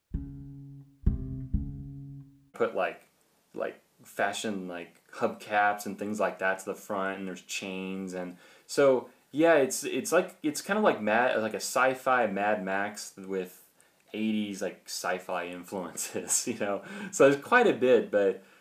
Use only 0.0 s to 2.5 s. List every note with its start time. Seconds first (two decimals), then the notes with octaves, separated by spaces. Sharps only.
0.14 C#3
1.06 C3
1.54 C#3